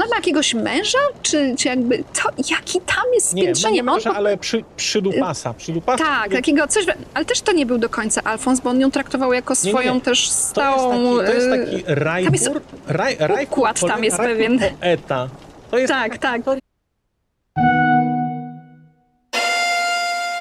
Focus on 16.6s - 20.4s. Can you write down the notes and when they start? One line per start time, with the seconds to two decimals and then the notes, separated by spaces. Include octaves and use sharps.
17.57 D#3 B3 F#5
19.33 F5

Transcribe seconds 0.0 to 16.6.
Ona ma jakiegoś męża? Czy, czy jakby, to, jaki tam jest Nie, no spiętrzenie? nie on może, po- ale przy, przydupasa. przydupasa Tak, takiego coś, ale też to nie był do końca Alfons, bo on ją traktował jako Nie, nie. swoją też stałą... to jest y, taki rajbur, jest raj, rajbur, układ tam jest pewien. poeta. To jest Tak, tak.